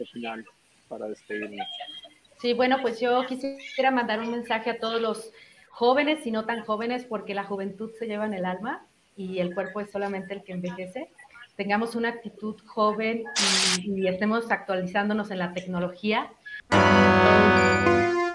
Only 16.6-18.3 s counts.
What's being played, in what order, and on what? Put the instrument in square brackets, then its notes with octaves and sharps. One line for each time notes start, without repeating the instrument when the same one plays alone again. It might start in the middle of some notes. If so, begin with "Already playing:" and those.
[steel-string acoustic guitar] E2 G2 [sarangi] F#3 [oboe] B3 [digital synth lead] B5
[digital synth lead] G#3
D7
F4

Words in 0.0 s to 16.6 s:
final para despedirnos. Sí, bueno, pues yo quisiera mandar un mensaje a todos los jóvenes y no tan jóvenes, porque la juventud se lleva en el alma y el cuerpo es solamente el que envejece. Tengamos una actitud joven y, y estemos actualizándonos en la tecnología